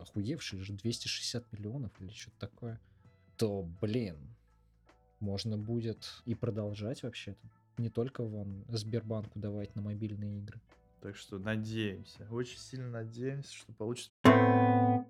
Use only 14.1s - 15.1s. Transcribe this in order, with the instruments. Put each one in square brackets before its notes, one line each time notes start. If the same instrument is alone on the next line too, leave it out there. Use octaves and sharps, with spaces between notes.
[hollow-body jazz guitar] A2 A3 B3 C4